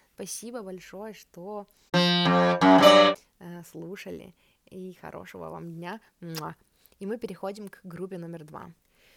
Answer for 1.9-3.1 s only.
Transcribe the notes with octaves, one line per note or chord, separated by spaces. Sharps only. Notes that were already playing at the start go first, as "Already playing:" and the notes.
F3
F2
F#2
G2 F#3 D5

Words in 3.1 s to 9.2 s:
э, слушали, и хорошего вам дня. И мы переходим к группе номер два.